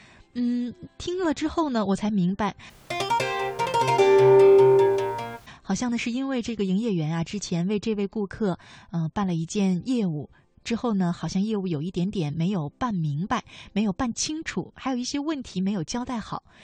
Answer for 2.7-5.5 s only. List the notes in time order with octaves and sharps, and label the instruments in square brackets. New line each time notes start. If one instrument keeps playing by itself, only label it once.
[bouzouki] F4
G4
A#4
A#3 G4 C5
C3
F3 A#4
C5
A#4
C3 C5
F4 A#4
A#3 D4 G4
C3
F3
C3
A#2
A#2
A#3